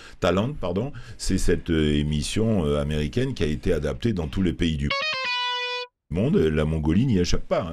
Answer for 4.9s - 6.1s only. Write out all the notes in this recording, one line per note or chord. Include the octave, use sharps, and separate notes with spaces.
C#5
D#5
C5
B4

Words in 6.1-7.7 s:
monde. La Mongolie n'y échappe pas.